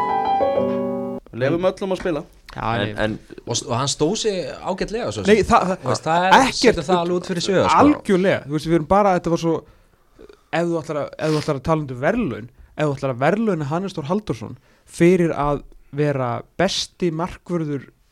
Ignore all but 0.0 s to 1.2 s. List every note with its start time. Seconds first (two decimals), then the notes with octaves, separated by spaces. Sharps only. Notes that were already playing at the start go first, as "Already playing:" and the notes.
Already playing: B2 G3 G#5 B5
0.09 G5
0.25 G5
0.40 C#5
0.56 B2 G3 C#5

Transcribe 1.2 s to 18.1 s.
lefum öllum að spila já, en, en og, og hann stóð sig ágætlega svo. Nei, það, Þú veist, það er, ekkert- það alveg út fyrir sögða sko. algjörlega, þú veist, við erum bara þetta var svo, ef þú ætlar að, ef þú ætlar að tala um verðlaun, ef þú ætlar að verðlaun Hannes Þór Haldursson fyrir að vera besti markvörður